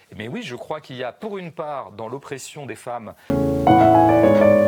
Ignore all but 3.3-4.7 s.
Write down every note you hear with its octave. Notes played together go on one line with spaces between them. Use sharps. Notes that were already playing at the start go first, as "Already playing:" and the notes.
Already playing: E2 C#3 E3 A3 C#4
A2 E3 B3 F#5
E5
G#5
D5
G#2 G#3 B3 C#5
D5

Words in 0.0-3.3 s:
Mais oui, je crois qu'il y a pour une part dans l'oppression des femmes